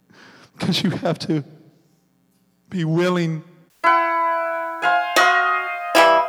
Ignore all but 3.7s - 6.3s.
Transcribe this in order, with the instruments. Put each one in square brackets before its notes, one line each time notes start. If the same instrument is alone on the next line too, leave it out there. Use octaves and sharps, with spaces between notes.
[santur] E4 F#5
C5 F5 G#5
[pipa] F#4 [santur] D#5 F5 C6
[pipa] E3 G3 E4